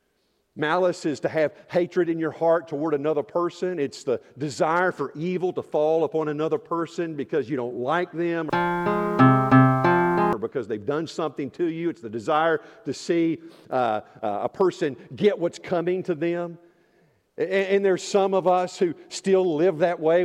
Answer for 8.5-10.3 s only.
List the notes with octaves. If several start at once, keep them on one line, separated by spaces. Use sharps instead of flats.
F3
G#3
C3
C3
F3
G#3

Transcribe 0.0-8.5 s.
Malice is to have hatred in your heart toward another person. It's the desire for evil to fall upon another person because you don't like them